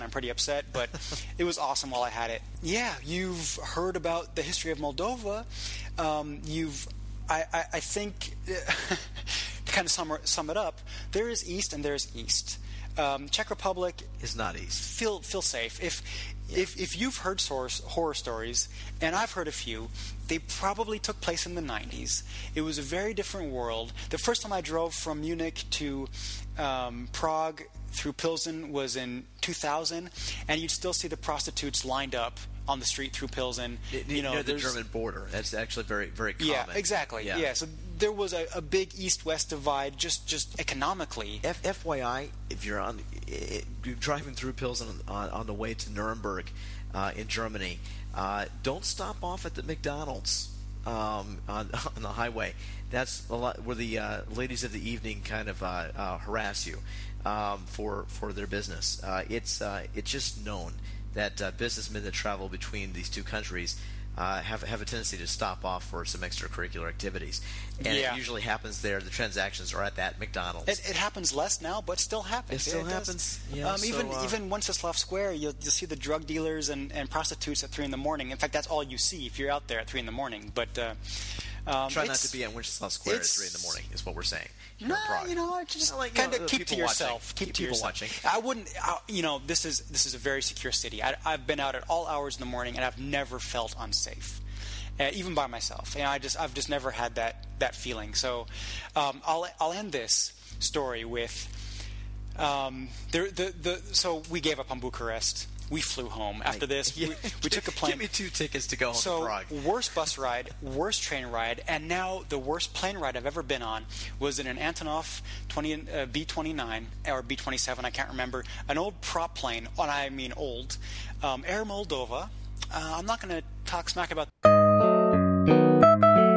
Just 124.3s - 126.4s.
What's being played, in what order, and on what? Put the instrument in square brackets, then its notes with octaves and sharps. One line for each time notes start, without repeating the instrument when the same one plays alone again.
[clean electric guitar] G#2 D#5
F#3 A3
F#2
D#3 F#3 B3
G#2 E5
E5
F#3 A3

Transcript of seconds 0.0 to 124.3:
I'm pretty upset, but it was awesome while I had it. Yeah, you've heard about the history of Moldova. Um, you've, I, I, I think, to kind of sum, sum it up, there is East and there's East. Um, Czech Republic is not east. feel feel safe. If if if you've heard source, horror stories, and I've heard a few, they probably took place in the 90s. It was a very different world. The first time I drove from Munich to um, Prague through Pilsen was in 2000, and you'd still see the prostitutes lined up on the street through Pilsen. you know, the German border. That's actually very very common. Yeah, exactly. Yeah. so there was a, a big east-west divide, just just economically. F- FYI, if you're on i- you're driving through Pilsen on, on the way to Nuremberg uh, in Germany, uh, don't stop off at the McDonald's um, on, on the highway. That's a lot where the uh, ladies of the evening kind of uh, uh, harass you um, for for their business. Uh, it's it's just known that businessmen that travel between these two countries. Uh, have have a tendency to stop off for some extracurricular activities, and Yeah. it usually happens there. The transactions are at that McDonald's. It, it happens less now, but still happens. It still does. happens? Yeah, um, even so, uh, even Wenceslas Square, you'll, you'll see the drug dealers and, and prostitutes at three in the morning. In fact, that's all you see if you're out there at three in the morning. But uh, um, Try not to be at Winchester Square at three in the morning. Is what we're saying. No, you know, just like, kind of keep to people watching. yourself. Keep, to yourself. watching. I wouldn't. I, you know, this is this is a very secure city. I, I've been out at all hours in the morning, and I've never felt unsafe, uh, even by myself. You know, I just I've just never had that that feeling. So, um, I'll I'll end this story with. Um, there, the, the, so we gave up on Bucharest. We flew home. After this, Yeah. we, we took a plane. Give me two tickets to go home So to Prague. worst bus ride, worst train ride, and now the worst plane ride I've ever been on was in an Antonov 20 uh, B-29 or B-27, I can't remember, an old prop plane, and I mean old, um, Air Moldova. Uh, I'm not going to talk smack about